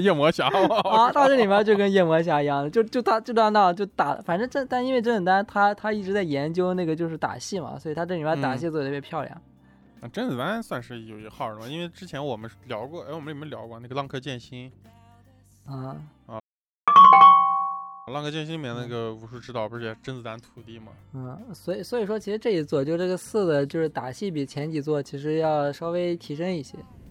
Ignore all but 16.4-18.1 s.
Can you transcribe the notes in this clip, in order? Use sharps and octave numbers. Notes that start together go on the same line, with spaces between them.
D6
C#6
C6
G5
C#6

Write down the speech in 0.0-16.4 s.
夜魔侠吗？啊，他这里面就跟夜魔侠一样，就就他就到那就打，反正这但因为甄子丹他他一直在研究那个就是打戏嘛，所以他这里面打嗯戏做的特别漂亮。啊甄子丹算是有一号的嘛，因为之前我们聊过，哎，我们有没有聊过那个《浪客剑心》啊啊？